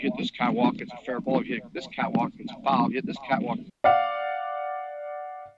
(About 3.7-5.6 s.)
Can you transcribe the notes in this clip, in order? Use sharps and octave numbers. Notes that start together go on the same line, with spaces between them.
D5 F5 F#5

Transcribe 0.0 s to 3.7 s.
hit this catwalk, it's a fair ball. If you hit this catwalk, it's a foul. You hit this catwalk, it's